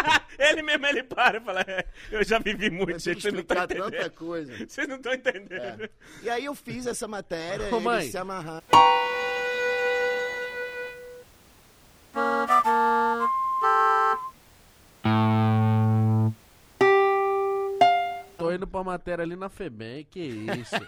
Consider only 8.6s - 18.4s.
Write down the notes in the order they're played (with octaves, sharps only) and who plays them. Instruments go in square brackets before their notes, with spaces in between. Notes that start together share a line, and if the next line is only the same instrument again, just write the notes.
[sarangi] B4 [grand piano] G5 C#6 [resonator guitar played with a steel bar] A#5
[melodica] A#3 C#4
[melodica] B3 D5 E5 [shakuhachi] D6
[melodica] A#3 [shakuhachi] A5
[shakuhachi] C6
[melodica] G4 A4
[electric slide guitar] A2
[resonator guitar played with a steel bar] G4
F5